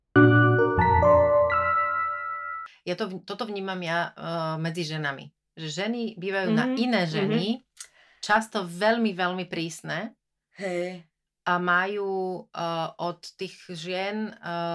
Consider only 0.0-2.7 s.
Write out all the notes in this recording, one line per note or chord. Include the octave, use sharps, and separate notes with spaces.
A#2 D4 F#4 D6 F#6
A#4
F2 A5 A#5 B6
D5 C6
E6 F6 B6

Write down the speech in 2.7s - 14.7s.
ja to, toto vnímam ja uh, medzi ženami. Že ženy bývajú mm-hmm. na mhm, iné ženy, mm-hmm. často veľmi, veľmi prísne. Hey. A majú od tých žien,